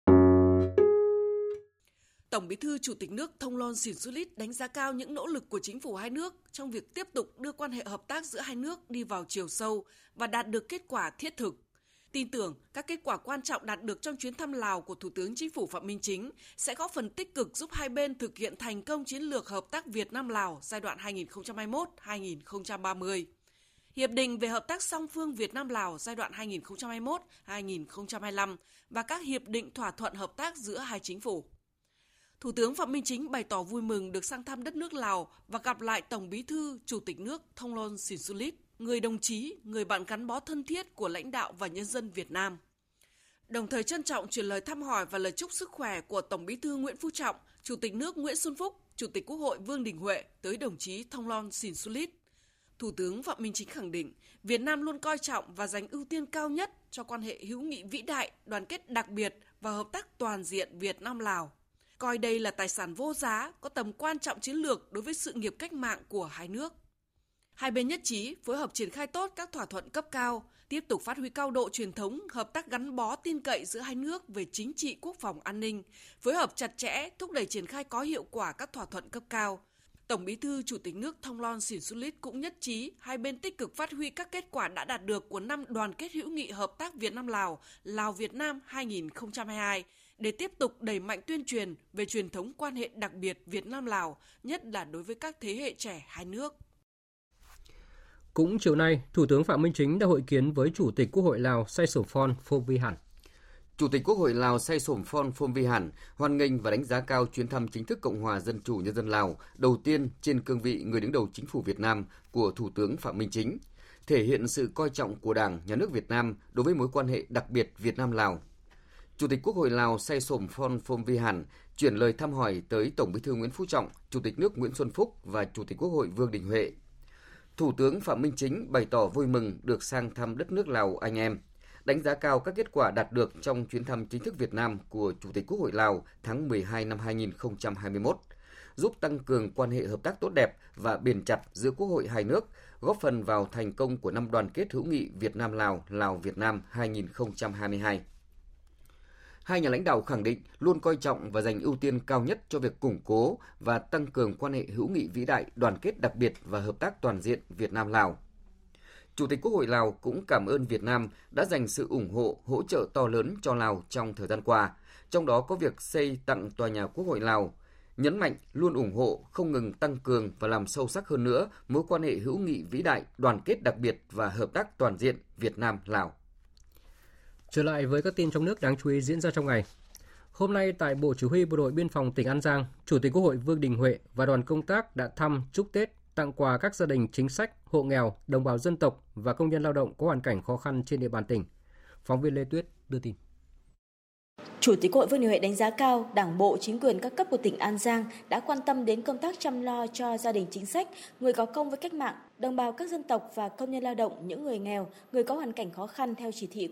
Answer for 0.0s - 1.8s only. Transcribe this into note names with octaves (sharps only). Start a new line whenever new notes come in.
F#2
G#4